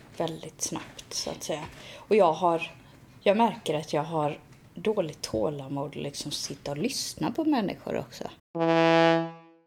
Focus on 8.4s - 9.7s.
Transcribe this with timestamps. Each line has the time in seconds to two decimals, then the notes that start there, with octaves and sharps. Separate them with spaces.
8.56 E3